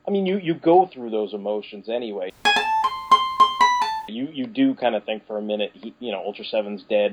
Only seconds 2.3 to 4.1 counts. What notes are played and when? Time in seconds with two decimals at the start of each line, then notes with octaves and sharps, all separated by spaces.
2.45 G#5
2.56 A5
2.84 C6
3.11 C6
3.40 C6
3.61 B5
3.82 A5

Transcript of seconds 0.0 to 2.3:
I mean, you you go through those emotions anyway.